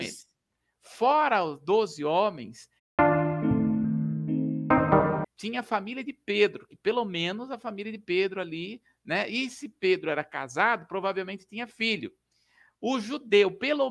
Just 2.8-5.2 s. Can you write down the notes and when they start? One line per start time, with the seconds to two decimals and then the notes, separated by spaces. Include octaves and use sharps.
2.99 D#3 D4 F4
3.42 A3 C4 D#4
3.84 D#3
4.28 A3 C4 D#4
4.70 D#3 C4 D#4
4.92 D#3 G3